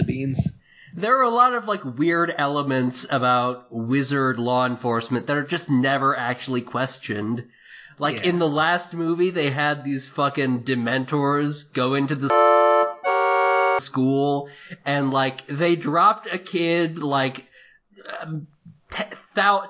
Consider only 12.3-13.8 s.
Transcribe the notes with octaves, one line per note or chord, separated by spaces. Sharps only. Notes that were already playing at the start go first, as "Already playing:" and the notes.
Already playing: F4 A4 D5
G4 A#4 C#5 F#5